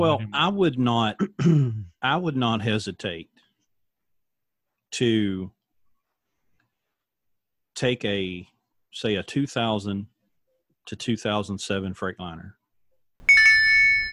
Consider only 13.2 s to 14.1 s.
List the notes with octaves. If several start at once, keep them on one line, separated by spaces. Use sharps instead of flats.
C#7
A6
C#7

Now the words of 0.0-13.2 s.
Well i would not i would not hesitate to take a say a 2000 to 2007 Freightliner,